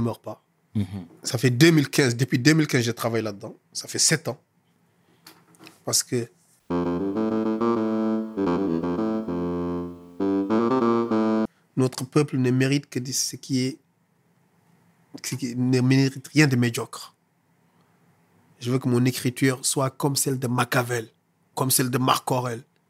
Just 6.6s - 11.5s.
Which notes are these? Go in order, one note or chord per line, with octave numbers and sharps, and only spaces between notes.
F2
F2
G2
A2
A2
A2
A#2
A2
G2
F2
G2
E2
F2
A2
F2
G2
A2
A#2
C3
A#2
A2